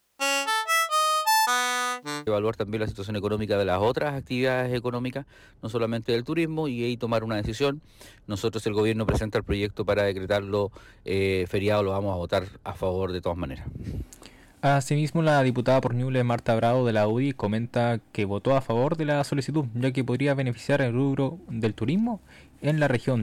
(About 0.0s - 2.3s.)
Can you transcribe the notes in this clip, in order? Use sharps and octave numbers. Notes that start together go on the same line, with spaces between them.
C#4
A4
E5
D#5
A5
B3
D3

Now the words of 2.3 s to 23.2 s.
evaluar también la situación económica de las otras actividades económicas, no solamente del turismo, y tomar una decisión. Nosotros el gobierno presenta el proyecto para decretarlo eh, feriado, lo vamos a votar a favor de todas maneras. Asimismo, la diputada por Ñuble Marta Bravo de la UDI comenta que votó a favor de la solicitud, ya que podría beneficiar el rubro del turismo en la región